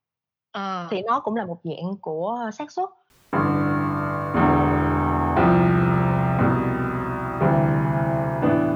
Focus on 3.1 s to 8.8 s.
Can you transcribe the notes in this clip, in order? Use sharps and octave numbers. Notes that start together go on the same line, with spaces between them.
A1 G2 D3
E1 E2 D3
C2 C3 F3
C2 B2 G3
D2 C3 E3 G3
A2 E3 B3 D4